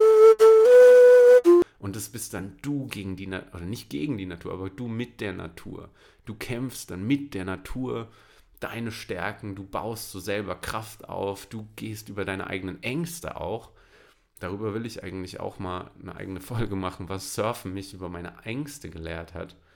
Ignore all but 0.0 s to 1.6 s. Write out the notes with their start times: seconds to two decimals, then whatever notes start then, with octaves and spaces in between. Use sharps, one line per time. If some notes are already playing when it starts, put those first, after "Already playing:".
Already playing: A4
0.40 A4
0.65 B4
1.45 F4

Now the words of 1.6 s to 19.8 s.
und das bist dann du gegen die Natur, oder nicht gegen die Natur, aber du mit der Natur. Du kämpfst dann mit der Natur deine Stärken, du baust so selber Kraft auf, du gehst über deine eigenen Ängste auch. Darüber will ich eigentlich auch mal eine eigene Folge machen, was Surfen mich über meine Ängste gelehrt hat.